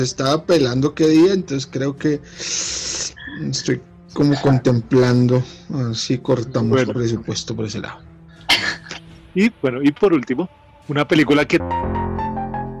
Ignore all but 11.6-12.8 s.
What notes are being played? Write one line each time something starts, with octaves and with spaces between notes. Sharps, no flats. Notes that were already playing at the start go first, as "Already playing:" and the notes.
Already playing: F2
A#5
F1
A#5
F1 A5
G5
C3 G#5